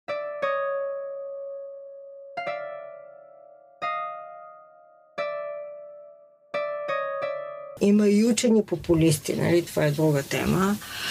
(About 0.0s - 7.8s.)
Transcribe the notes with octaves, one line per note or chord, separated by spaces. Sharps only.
D5 E5
C#5 D#5
F5
D5 E5
D#5 F5
D5 E5
D5 E5
C#5 D#5
D5 E5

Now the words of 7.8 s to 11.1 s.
Има и учени популисти, нали? това е друга тема.